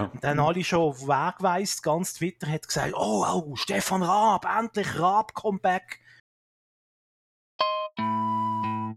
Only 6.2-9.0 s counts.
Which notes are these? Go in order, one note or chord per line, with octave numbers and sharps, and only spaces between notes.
D#5 C6
A2 A3 B5
A2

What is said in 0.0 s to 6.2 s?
Und dann alle schon auf den Weg geweist, ganz Twitter hat gesagt, oh, oh, Stefan Raab, endlich Raab Comeback.